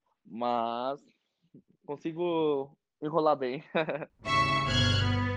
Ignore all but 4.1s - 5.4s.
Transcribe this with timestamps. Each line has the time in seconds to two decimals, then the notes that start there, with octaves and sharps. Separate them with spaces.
4.24 G#1 D#2 C#3 E5 C#6
4.64 G1 B2 C5 F6 F#6 G#6
5.00 B3